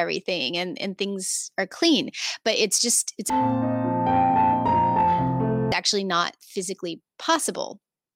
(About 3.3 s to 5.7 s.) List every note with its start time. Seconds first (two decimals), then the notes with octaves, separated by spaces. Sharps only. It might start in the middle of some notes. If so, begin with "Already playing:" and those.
Already playing: C4 A5
3.40 A#2
3.62 D#4
3.84 F3
4.06 C4 G5
4.29 A#2
4.36 A5
4.51 D#4
4.65 A#5
4.73 F3
4.96 F3 A5
5.17 C2
5.40 A3